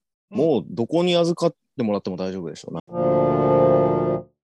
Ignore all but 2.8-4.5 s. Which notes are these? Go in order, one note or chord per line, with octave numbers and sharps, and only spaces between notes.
D2 A#2 F3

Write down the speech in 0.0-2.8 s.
もうどこに預かってもらっても大丈夫でしょう。